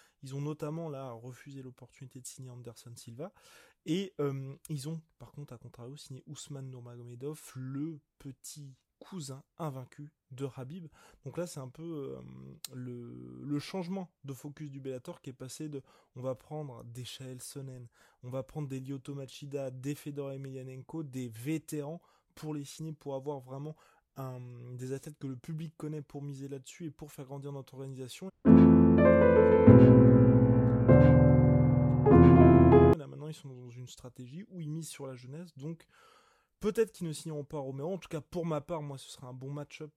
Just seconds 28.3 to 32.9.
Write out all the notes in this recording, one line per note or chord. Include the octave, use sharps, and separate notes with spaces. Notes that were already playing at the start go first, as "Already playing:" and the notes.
F2 E3 A3 C4
D5
C5
B4
A4
A4
B1 A2 G#3 C4 B4
E1 E2 D3 C5
G#4
F1 E2 C3 E3 F4
F4
E4
G#4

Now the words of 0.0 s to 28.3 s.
Ils ont notamment là refusé l'opportunité de signer Anderson Silva et euh, ils ont par contre à contrario signé Ousmane Nurmagomedov, le petit cousin invaincu de Habib. Donc là, c'est un peu euh, le, changement de focus du Bellator qui est passé de on va prendre des Shael Sonnen, on va prendre des Lyoto Machida, des Fedor Emelianenko, des vétérans pour les signer, pour avoir vraiment des athlètes que le public connaît pour miser là-dessus et pour faire grandir notre organisation.